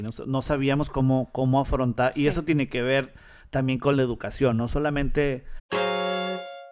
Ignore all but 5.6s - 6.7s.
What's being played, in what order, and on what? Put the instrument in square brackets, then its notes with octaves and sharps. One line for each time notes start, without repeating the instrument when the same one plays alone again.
[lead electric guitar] F#3 [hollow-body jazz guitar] G#4 C5 [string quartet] C#5 F5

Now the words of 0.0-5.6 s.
No, no sabíamos cómo, cómo afrontar. Y Sí. eso tiene que ver también con la educación. No solamente